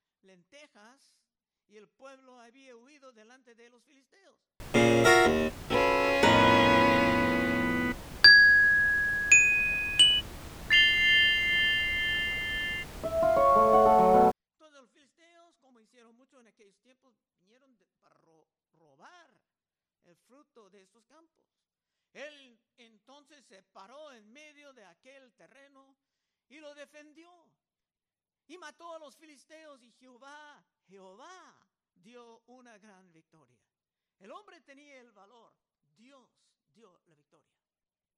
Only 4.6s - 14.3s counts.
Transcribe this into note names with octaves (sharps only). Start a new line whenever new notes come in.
A#2 C#3
F4 F#4 A#4 E5
D#2
C#4 F4 F#4 A4 B4 E6
F2 A2 B3 D#4 A#4 B4
G#6
D#7
F#7
A6 C7 F7 G7
E5
F4
C#5
A3
F#5
A4
F#3
B2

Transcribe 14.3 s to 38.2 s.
Entonces los filisteos, como hicieron mucho en aquellos tiempos, vinieron para robar el fruto de estos campos. Él entonces se paró en medio de aquel terreno y lo defendió. Y mató a los filisteos y Jehová, Jehová dio una gran victoria. El hombre tenía el valor, Dios dio la victoria.